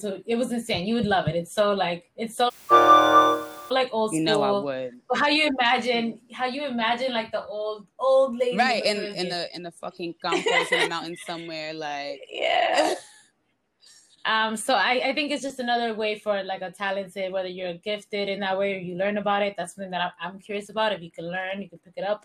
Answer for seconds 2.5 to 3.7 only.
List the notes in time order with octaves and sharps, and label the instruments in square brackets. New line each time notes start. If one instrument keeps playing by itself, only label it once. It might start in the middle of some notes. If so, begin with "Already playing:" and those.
[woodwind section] D#2 A#2 D#3 F4 F#5 D6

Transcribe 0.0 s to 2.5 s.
to. It was insane. You would love it. It's so like it's so